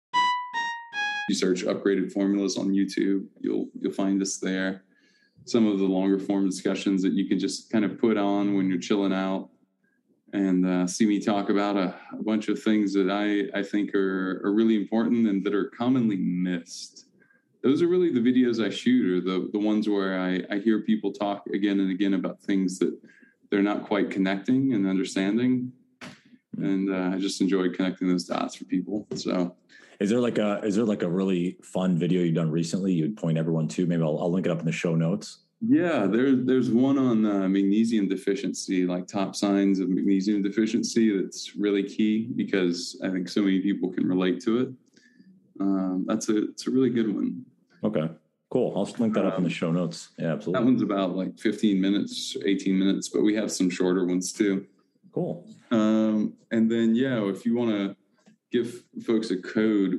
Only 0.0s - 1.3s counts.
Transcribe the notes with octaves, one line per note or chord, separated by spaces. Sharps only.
B5
A#5
G#5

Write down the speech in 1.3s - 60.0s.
you search upgraded formulas on YouTube, you'll you'll find us there some of the longer form discussions that you can just kind of put on when you're chilling out and uh, see me talk about a, a, bunch of things that I, I think are, are really important and that are commonly missed. Those are really the videos I shoot, or the, the ones where I, I hear people talk again and again about things that they're not quite connecting and understanding. And uh, I just enjoy connecting those dots for people. So, is there like a is there like a really fun video you've done recently? You'd point everyone to. Maybe I'll, I'll link it up in the show notes. Yeah, there's there's one on uh, magnesium deficiency, like top signs of magnesium deficiency. That's really key because I think so many people can relate to it. Um, that's a it's a really good one. Okay, cool. I'll link that up in the um, show notes. Yeah, absolutely. That one's about like 15 minutes, 18 minutes, but we have some shorter ones too. Cool. Um, and then yeah, if you want to give folks a code,